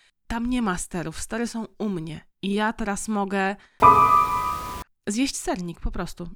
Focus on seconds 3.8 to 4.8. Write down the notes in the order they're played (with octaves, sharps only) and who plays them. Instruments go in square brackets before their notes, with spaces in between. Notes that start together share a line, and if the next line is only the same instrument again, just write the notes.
[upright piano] B5 D6 D#6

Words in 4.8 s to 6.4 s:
zjeść sernik po prostu.